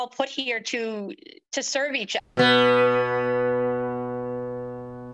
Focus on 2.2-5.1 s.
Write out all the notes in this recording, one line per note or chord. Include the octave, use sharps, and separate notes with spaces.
B2 B3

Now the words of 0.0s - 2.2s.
all put here to to serve each